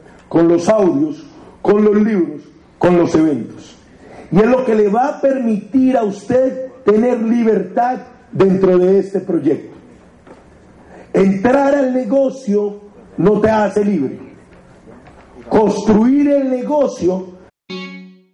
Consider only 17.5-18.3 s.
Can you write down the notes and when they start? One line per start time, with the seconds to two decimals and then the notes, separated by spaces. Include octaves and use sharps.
17.70 F#3 C#4